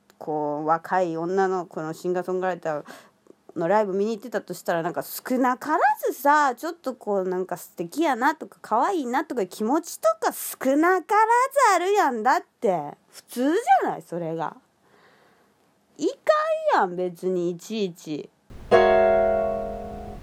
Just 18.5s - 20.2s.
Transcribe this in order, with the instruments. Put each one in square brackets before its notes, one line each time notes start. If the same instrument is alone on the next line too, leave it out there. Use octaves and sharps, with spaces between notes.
[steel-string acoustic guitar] G#3 F#4 A#4 C#5 E5 F5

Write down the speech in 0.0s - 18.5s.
こう若い女の子のシンガーソングライターのライブ見に行ってたとしたらなんか少なからずさちょっとこうなんか素敵やなとか可愛いなとか気持ちとか少なからずあるやんだって。普通じゃない？それが。いかんやん別にいちいち。